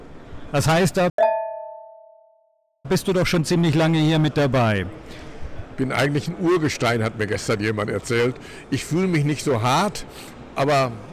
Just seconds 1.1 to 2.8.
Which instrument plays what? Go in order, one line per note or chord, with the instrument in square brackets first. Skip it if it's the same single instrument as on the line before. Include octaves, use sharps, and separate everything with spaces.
[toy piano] D#5 E5 A5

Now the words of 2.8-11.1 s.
bist du doch schon ziemlich lange hier mit dabei. Bin eigentlich ein Urgestein, hat mir gestern jemand erzählt. Ich fühle mich nicht so hart, aber